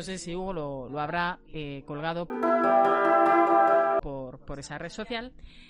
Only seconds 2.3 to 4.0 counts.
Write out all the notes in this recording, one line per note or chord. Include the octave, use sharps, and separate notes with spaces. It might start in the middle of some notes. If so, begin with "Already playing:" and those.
Already playing: B3 G4 A4
E4
G3
G3
E4
E4 G4
G3
G3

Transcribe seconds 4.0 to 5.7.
por, por, esa red social,